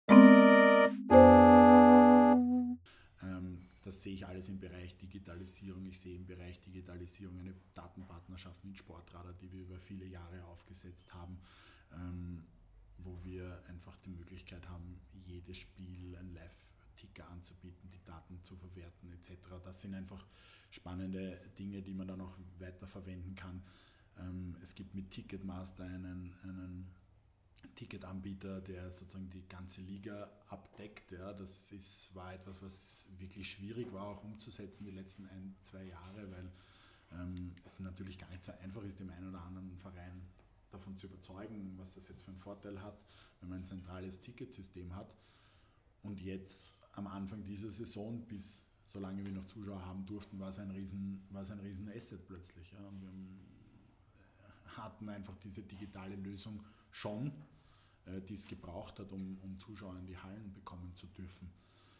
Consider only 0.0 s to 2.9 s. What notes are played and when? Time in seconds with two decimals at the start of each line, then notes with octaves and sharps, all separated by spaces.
0.09 G#3 B3 C4 A#4 D5 D#5
1.10 F2 B3 D4 G#4 C5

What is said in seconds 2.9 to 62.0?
Ähm, das sehe ich alles im Bereich Digitalisierung. Ich sehe im Bereich Digitalisierung eine Datenpartnerschaft mit Sportradar, die wir über viele Jahre aufgesetzt haben, ähm, wo wir einfach die Möglichkeit haben, jedes Spiel ein Live-Ticker anzubieten, die Daten zu verwerten etc. Das sind einfach spannende Dinge, die man dann auch weiter verwenden kann. Ähm, es gibt mit Ticketmaster einen, einen Ticketanbieter, der sozusagen die ganze Liga abdeckt. Ja, das ist, war etwas, was wirklich schwierig war, auch umzusetzen die letzten ein, zwei Jahre, weil ähm, es natürlich gar nicht so einfach ist, dem einen oder anderen Verein davon zu überzeugen, was das jetzt für einen Vorteil hat, wenn man ein zentrales Ticketsystem hat. Und jetzt am Anfang dieser Saison, bis solange wir noch Zuschauer haben durften, war es ein riesen, war es ein riesen Asset plötzlich. Ja. Und wir äh, hatten einfach diese digitale Lösung schon, äh, die es gebraucht hat, um, um Zuschauer in die Hallen bekommen zu dürfen.